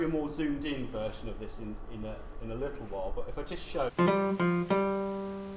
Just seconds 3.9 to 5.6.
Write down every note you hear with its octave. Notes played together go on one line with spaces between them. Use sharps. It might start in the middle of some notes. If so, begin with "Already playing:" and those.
F3
G3
F3
G3